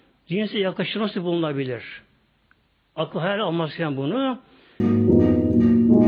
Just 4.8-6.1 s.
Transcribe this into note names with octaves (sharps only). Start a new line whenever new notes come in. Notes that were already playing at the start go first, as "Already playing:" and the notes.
Already playing: G#2 F#3 A#3
F2 F3 B3 D#4 F#4
A#2 F#3 A#3
A#2 G#3 D#4 F#4